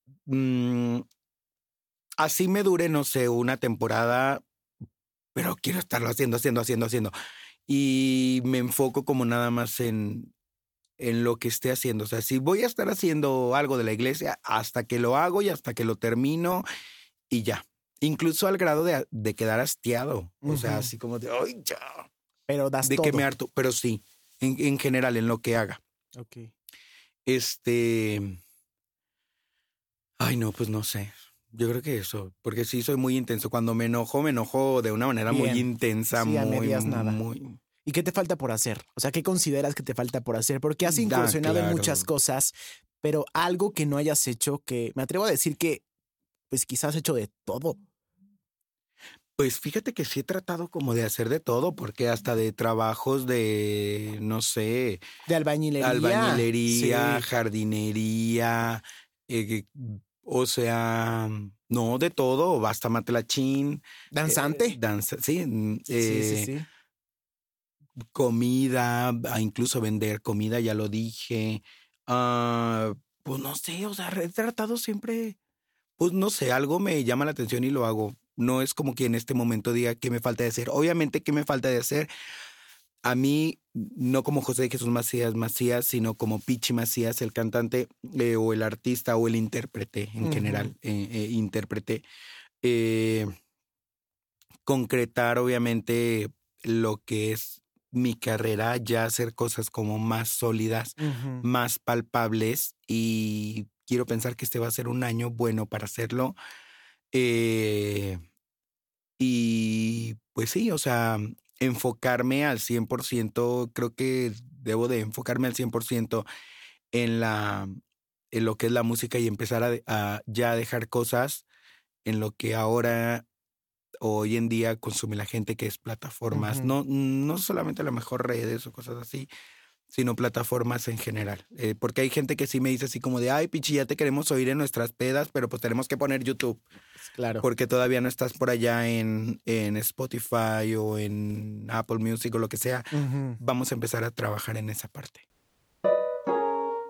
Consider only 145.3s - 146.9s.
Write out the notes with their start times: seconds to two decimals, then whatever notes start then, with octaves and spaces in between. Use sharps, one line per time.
145.84 B4 D5 D#5
146.27 C#4 G#4 A#4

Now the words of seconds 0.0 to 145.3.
mm, así me dure, no sé, una temporada, pero quiero estarlo haciendo, haciendo, haciendo, haciendo. Y me enfoco como nada más en, en lo que esté haciendo. O sea, si voy a estar haciendo algo de la iglesia, hasta que lo hago y hasta que lo termino y ya. Incluso al grado de, de quedar hastiado. O sea, así como de, ay, ya Pero das de todo. que me harto, pero sí, en, en general, en lo que haga. Ok. Este. Ay, no, pues no sé. Yo creo que eso, porque sí soy muy intenso. Cuando me enojo, me enojo de una manera muy intensa, Sí, muy, nada. muy. ¿Y qué te falta por hacer? O sea, ¿qué consideras que te falta por hacer? Porque has incursionado en claro. muchas cosas, pero algo que no hayas hecho, que me atrevo a decir que, pues quizás hecho de todo. Pues fíjate que sí he tratado como de hacer de todo, porque hasta de trabajos de, no sé, De albañilería. albañilería, Sí. jardinería, eh, o sea, no de todo, hasta matelachín. Danzante. eh, danza, sí, mm, sí, eh, sí, sí. comida, incluso vender comida, ya lo dije. Ah, pues no sé, o sea, he tratado siempre, pues no sé, algo me llama la atención y lo hago. No es como que en este momento diga qué me falta de hacer. Obviamente, qué me falta de hacer. A mí, no como José de Jesús Macías Macías, sino como Pichi Macías, el cantante eh, o el artista o el intérprete en general, eh, eh, intérprete. eh, concretar, obviamente, lo que es mi carrera, ya hacer cosas como más sólidas, más palpables y quiero pensar que este va a ser un año bueno para hacerlo. Eh, y pues sí, o sea, enfocarme al 100%, creo que debo de enfocarme al 100% en la en lo que es la música y empezar a, a ya dejar cosas en lo que ahora hoy en día consume la gente que es plataformas, Ujú. no, no solamente a lo mejor redes o cosas así, sino plataformas en general. Eh, porque hay gente que sí me dice así como de, ay, Pichi, ya te queremos oír en nuestras pedas, pero pues tenemos que poner YouTube, Claro. porque todavía no estás por allá en, en Spotify o en Apple Music o lo que sea. Vamos a empezar a trabajar en esa parte.